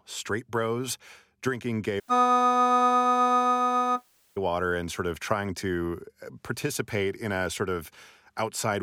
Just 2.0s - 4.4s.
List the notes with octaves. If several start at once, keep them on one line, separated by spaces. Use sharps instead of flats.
B3 D#6